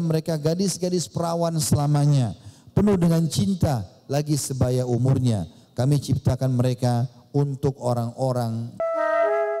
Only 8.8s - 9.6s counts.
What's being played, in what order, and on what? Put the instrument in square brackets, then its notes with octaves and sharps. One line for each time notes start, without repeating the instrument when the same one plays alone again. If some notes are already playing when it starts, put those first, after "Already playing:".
Already playing: [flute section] E5
D#4
G#4